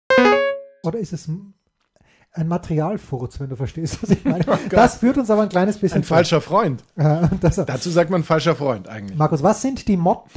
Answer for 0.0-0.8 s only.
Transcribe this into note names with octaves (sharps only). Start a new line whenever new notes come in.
C5
B3
G#4
C#5